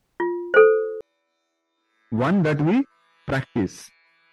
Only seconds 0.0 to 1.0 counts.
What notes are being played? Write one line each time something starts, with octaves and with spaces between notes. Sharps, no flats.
F4
A4 C5